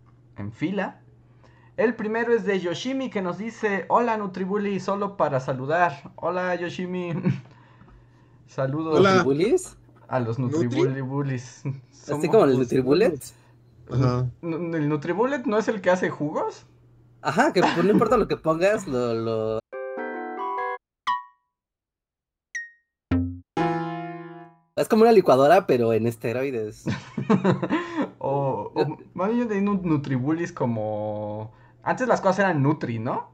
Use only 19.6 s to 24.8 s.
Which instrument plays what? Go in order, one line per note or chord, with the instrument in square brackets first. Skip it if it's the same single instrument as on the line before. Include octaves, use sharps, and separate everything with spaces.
[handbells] G4 C5
B3 D#4 A4 F#5 G6 B6
F4 F#5
G4 B5 C#6
B4 F#5 C6 G#6 C7
[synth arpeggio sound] B5 C#6 A#6
A#6
F#2 C4
[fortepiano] E3 F4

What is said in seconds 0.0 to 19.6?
en fila. El primero es de Yoshimi que nos dice, hola Nutribuli, solo para saludar. Hola Yoshimi. Saludos Hola. A los ¿Nutri? Nutribuli Bullies. Así como el Nutribullet. Ajá. ¿El Nutribullet no es el que hace jugos? Ajá, que pues, no importa lo que pongas, lo, lo...